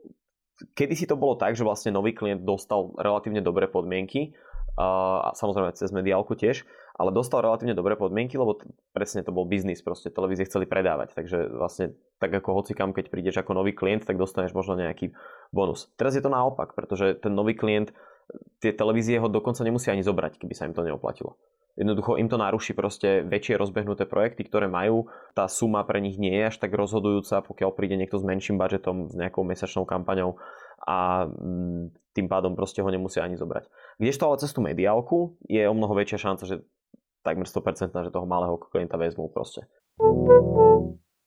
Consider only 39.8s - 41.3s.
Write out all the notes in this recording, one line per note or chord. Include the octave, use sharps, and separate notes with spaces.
E2 B2 F#3 A4
B4
A4